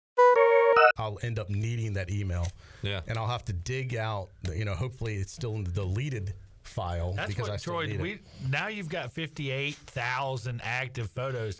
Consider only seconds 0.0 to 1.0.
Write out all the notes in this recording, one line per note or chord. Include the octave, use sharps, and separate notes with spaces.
B4
A#4 C#5
D#5 F#5 E6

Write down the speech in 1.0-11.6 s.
I'll end up needing that email. Yeah. And I'll have to dig out. You know, hopefully it's still in the deleted file That's because I what still Troy. need We it. now you've got fifty-eight thousand active photos.